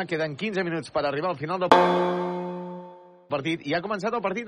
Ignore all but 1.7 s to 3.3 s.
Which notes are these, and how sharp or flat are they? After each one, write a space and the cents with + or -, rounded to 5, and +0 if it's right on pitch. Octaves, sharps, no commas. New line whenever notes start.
F3 +40